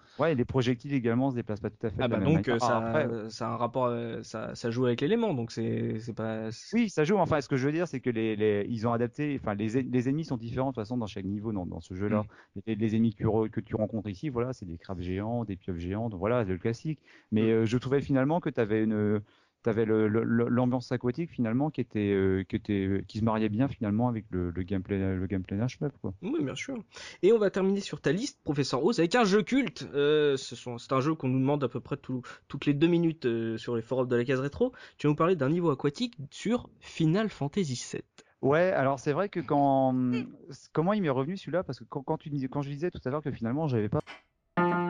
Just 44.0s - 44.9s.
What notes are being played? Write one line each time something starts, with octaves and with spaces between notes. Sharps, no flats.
F3
F3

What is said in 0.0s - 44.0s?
Ouais, et les projectiles également se déplacent pas tout à fait. Ah de la bah même donc manière. euh, ça, Ah, après, ça a un rapport, euh, ça, ça joue avec l'élément, donc c'est c'est pas. Oui, ça joue. Enfin, ce que je veux dire, c'est que les, les, ils ont adapté. Enfin, les, les ennemis sont différents de toute façon dans chaque niveau dans, dans ce jeu-là. Mm. Les, les ennemis que, tu que tu rencontres ici, voilà, c'est des crabes géants, des pieuvres géantes. Voilà, c'est le classique. Mais Mm. euh, je trouvais finalement que t'avais une, t'avais l'ambiance aquatique finalement qui était, euh, qui était, qui se mariait bien finalement avec le, le gameplay, le gameplay quoi. Oui, bien sûr. Et on va terminer sur ta liste, professeur Oz, avec un jeu culte. Euh, c'est un jeu qu'on nous demande à peu près tout- toutes les deux minutes euh, sur les forums de la case rétro. Tu vas nous parler d'un niveau aquatique sur Final Fantasy VII. Ouais, alors c'est vrai que quand comment il m'est revenu celui-là? Parce que quand, quand tu quand je disais tout à l'heure que finalement j'avais pas